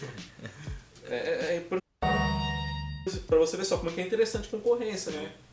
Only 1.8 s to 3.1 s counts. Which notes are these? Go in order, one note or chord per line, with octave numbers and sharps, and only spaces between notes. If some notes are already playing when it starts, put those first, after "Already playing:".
D2 E3 G3 A3 B4 F#5 A#5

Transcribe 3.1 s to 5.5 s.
pra você ver só como é que é interessante a concorrência, né?